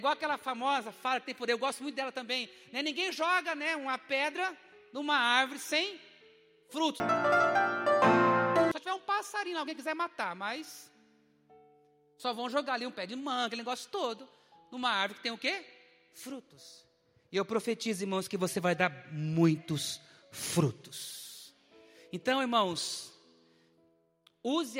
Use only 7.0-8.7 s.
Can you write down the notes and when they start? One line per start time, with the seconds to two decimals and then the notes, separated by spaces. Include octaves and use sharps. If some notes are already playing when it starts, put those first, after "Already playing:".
Already playing: A#2 F3 A3 D4 F5
7.09 E5
7.24 D5
7.32 F5
7.40 E5
7.55 G5
7.86 D5
8.02 A#2 F3 A3 C4 C5
8.56 E4